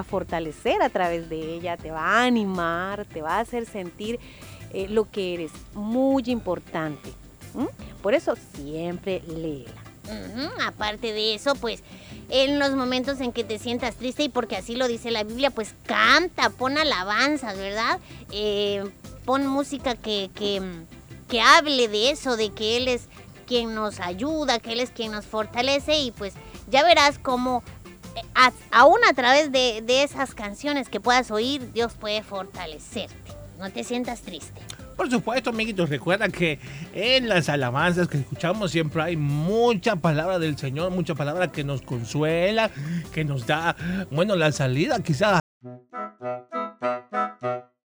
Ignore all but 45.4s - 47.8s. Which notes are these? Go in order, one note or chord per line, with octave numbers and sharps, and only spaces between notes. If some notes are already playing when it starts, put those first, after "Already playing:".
B2
G#3 B3 E4
B2
G#3 B3 E4
B2
G#3 B3 E4
B2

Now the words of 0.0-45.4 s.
fortalecer a través de ella, te va a animar, te va a hacer sentir eh, lo que eres, muy importante. Por eso siempre léela. Aparte de eso, pues en los momentos en que te sientas triste y porque así lo dice la Biblia, pues canta, pon alabanzas, ¿verdad? Eh, pon música que, que, que hable de eso, de que Él es quien nos ayuda, que Él es quien nos fortalece y pues ya verás cómo eh, aún a través de, de esas canciones que puedas oír, Dios puede fortalecerte. No te sientas triste. Por supuesto, amiguitos, recuerda que en las alabanzas que escuchamos siempre hay mucha palabra del Señor, mucha palabra que nos consuela, que nos da, bueno, la salida quizás